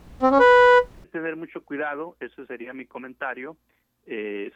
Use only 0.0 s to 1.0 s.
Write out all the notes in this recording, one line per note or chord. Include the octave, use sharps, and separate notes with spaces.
C4
C#4
B4